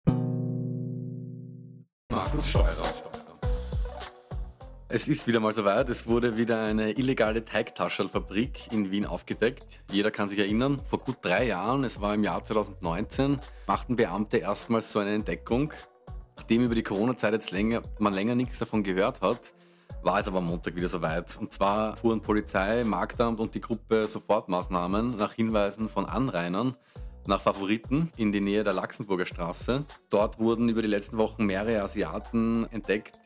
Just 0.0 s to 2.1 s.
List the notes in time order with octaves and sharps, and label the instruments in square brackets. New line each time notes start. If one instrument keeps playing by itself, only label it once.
[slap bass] B2 D#3 F3